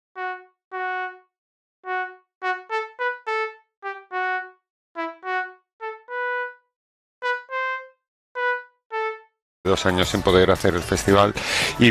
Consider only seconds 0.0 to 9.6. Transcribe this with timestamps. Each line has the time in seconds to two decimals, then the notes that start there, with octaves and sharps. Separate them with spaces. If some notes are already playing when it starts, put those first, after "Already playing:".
0.17 F#4
0.73 F#4
1.86 F#4
2.43 F#4
2.71 A4
2.99 B4
3.27 A4
3.83 G4
4.12 F#4
4.97 E4
5.25 F#4
5.81 A4
6.10 B4
7.23 B4
7.51 C5
8.36 B4
8.92 A4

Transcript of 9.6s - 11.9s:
dos años sin poder hacer el festival y